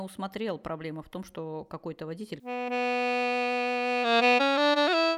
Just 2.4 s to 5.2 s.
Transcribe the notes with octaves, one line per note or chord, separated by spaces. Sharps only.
B3
B3
A#3
B3
C#4
D4
D4
F#4
E4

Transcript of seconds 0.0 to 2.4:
усмотрел проблемы в том, что какой-то водитель